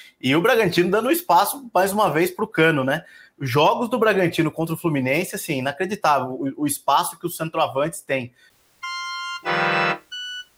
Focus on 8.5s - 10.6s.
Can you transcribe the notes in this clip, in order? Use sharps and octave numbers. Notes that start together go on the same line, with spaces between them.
C6 F6
D#3 F3 G3 B4 E6
F#6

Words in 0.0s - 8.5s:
e o Bragantino dando espaço mais uma vez para o Cano, né? Jogos do Bragantino contra o Fluminense, assim, inacreditável. O, o, espaço que os centroavantes têm.